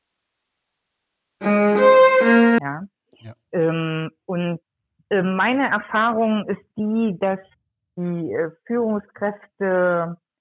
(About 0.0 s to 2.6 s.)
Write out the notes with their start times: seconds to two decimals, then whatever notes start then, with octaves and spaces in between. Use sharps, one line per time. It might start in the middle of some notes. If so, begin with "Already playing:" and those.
1.42 G#3
1.78 C5
2.24 A#3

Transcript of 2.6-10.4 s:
Ja. ja. Ähm, und äh, meine Erfahrung ist die, dass die äh, Führungskräfte